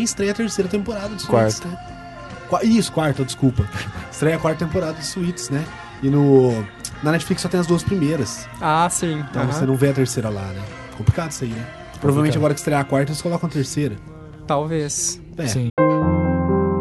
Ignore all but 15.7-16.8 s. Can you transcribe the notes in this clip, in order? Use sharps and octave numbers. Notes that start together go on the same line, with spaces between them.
D#3 C5
F2
C4
G3